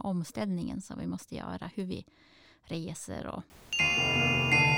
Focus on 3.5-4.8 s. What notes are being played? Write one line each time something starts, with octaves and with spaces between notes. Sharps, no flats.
F7
D#2 C7 D#7
F1
A#3
F1
D3 C7 D#7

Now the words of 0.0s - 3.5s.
omställningen som vi måste göra. Hur vi reser och